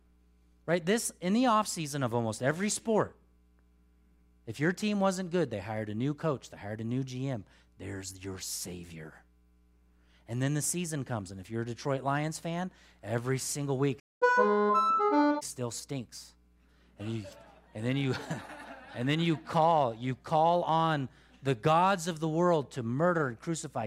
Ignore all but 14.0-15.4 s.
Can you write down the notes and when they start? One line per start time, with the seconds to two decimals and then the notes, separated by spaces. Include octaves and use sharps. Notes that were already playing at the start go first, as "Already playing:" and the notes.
14.23 B4
14.38 G#3
14.74 E6
14.99 G#4
15.12 D4